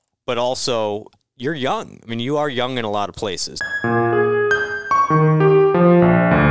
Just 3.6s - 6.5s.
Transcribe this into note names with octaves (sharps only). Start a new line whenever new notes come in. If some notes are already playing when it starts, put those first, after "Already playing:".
G#6
A#2
G#4
G6
C#6
D#3
G4
F3
A#1
D2